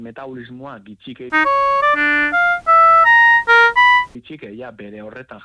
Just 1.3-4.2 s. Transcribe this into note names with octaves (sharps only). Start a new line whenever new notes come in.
D#4
C#5
D5
D4
F5
E5
A#5
A#4
B5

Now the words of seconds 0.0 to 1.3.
metabolismoa gitxike